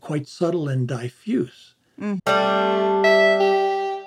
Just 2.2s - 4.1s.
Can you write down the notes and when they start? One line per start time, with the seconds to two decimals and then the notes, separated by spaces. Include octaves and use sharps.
2.27 G3 A3 C4 D4
3.04 E5
3.40 G4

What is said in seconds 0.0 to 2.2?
quite subtle and diffuse, mm-hmm.